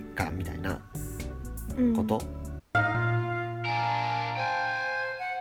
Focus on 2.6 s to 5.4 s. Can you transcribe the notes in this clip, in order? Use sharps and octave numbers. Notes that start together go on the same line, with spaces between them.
A2 D#4 F5
A#2 F4
D4 A#4 G#5
C5 G5 G#5
F#5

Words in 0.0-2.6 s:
かみたいなりこと、